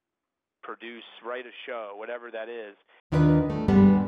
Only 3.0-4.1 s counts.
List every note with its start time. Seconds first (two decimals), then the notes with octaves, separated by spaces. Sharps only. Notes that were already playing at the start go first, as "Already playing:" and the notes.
3.12 D#2 D#3 D4 E4 F4 B4
3.50 A3
3.68 G2 G3 G#3 B3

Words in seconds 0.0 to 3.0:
Produce, write a show, whatever that is.